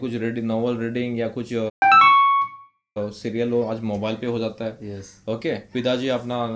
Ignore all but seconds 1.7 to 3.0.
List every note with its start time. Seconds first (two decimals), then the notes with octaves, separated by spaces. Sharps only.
1.82 G5
1.92 E6
2.01 C#6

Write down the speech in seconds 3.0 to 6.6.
सीरियल हो आज मोबाइल पे हो जाता है। ओके पिताजी अपना